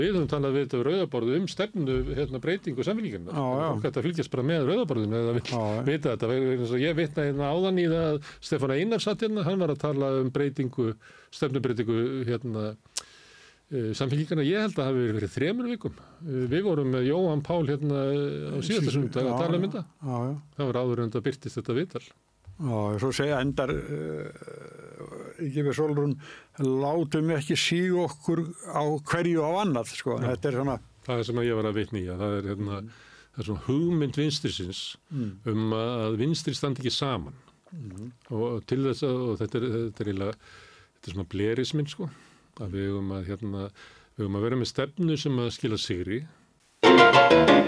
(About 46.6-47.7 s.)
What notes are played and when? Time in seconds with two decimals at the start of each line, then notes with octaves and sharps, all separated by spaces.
46.83 C4 F4 F#4 A4 A#4
46.98 C2 A#4 F5 B5 C6
47.13 C#5 F5 A5 B5 C6
47.30 D#2 E4 B4
47.48 G#3 C#4 D4 F4